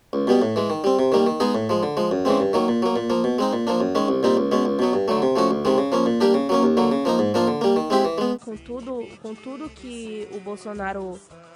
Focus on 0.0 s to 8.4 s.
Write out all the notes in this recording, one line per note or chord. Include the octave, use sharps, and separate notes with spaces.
C#2
B2 G3 B3
A2
E3 G#3
D#3
G3 C4
C3
D#3 G3 A#3
D#3
G#3 B3 D#4 G#4
A2
F3 G#3
D3
F3 G#3
F#2
C#3 E3 G#3 C4
G2
D#3 F#3 A#3
A#2
F#3 A#3
A#2
F3 A#3
B2
G#3 C4 D#4
A#2
F3 A#3 D4
F#2
D#3 G#3 C#4
C2
A#2 G3 C4 D#4
C#2
B2 G#3 C#4
C#2
B2 F#3 B3
G2
D3 F#3 A3
C3
F3 A3 C#4 F#4
D2
C3 D#3 G#3
C#3
F3 A#3 C#4
A#2
G3 A#3 D4 G4
C#3
F#3 A#3 C#4
D#2
D3 F#3 A#3
C#3
F3 A#3 D#4
G#2
F3 A#3 D4 F4
D3
G3 A#3
D#3
G#3 C4 E4 G4
E3
G#3 B3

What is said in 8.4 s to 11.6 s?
com tudo, com tudo que o Bolsonaro,